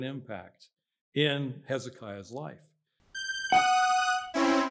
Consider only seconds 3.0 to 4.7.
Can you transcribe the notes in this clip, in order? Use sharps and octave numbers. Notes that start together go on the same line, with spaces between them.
G6
F#5 D#6 F#6
C4 C#4 E4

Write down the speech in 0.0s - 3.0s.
impact in Hezekiah's life.